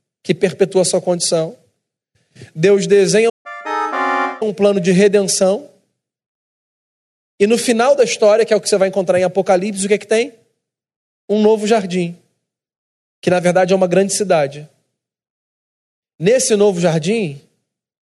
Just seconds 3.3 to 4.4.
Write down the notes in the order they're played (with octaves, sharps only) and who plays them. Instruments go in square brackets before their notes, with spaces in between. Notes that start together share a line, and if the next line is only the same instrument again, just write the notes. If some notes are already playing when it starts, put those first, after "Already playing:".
[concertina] D5 F5
D#4 G#4 A4 D#5 D#6
C4 C#4 F#4 D5 D#5 F5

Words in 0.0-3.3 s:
que perpetua a sua condição. Deus desenha